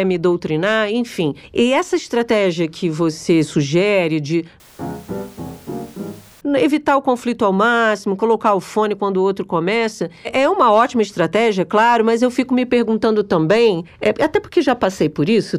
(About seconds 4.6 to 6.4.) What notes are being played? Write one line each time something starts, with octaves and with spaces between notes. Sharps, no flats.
E2 C#3 F3 G#3
C2 B2 G3 B3
E1 E2 C3
D2 C#3 F#3 A#3 D4
G#2 E3 G3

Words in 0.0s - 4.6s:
me doutrinar, enfim. E essa estratégia que você sugere de